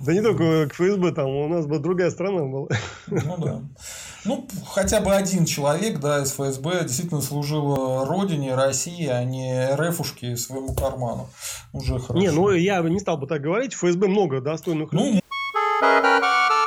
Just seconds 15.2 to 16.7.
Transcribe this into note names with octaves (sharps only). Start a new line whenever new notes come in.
C#6
G#4 A4
C#4 G#4 A#4 B4 D#5 E5
C#4 A#4 B4 G5 F6 F#6
F#5 C#6 D6 F6
A4 D6 E6 F6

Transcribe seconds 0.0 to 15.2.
Да не только к ФСБ, там у нас бы другая страна была. Ну да. Ну, хотя бы один человек, да, из ФСБ действительно служил родине, России, а не РФушке своему карману. Уже хорошо. Не, ну я не стал бы так говорить. В ФСБ много достойных ну, людей.